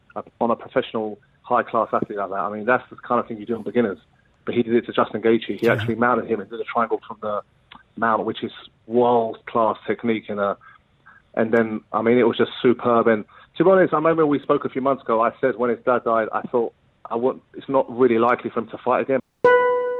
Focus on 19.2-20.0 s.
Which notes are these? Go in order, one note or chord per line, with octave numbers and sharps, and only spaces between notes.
B4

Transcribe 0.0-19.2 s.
on a professional, high-class athlete like that. I mean, that's the kind of thing you do on beginners. But he did it to Justin Gaethje. He actually mounted him and did a triangle from the mount, which is world-class technique. And uh, and then, I mean, it was just superb. And to be honest, I remember we spoke a few months ago. I said when his dad died, I thought I would it's not really likely for him to fight again.